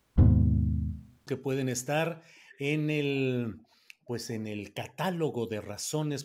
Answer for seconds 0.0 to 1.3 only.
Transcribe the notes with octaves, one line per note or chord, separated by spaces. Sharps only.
D#2 G#2 B2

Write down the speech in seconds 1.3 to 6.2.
que pueden estar en el pues en el catálogo de razones